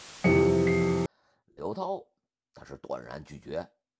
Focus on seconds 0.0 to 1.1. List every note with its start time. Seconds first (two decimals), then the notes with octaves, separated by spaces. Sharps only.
0.24 F2 C3 E3 C#7
0.67 C7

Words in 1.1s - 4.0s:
刘涛他是断然拒绝，